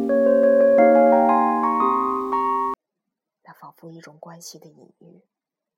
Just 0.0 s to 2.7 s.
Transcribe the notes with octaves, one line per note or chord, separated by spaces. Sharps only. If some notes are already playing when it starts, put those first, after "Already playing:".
Already playing: A#3 C#4 G4
C#5
C5
C#5
C#5
A#3 D#4 G4 C#5 F5
F5 G#5
G5 A#5
G#5 C6
A#5 C#6
C4 G4 C6 D#6
A#5 C#6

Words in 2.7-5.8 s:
那仿佛一种关系的隐喻，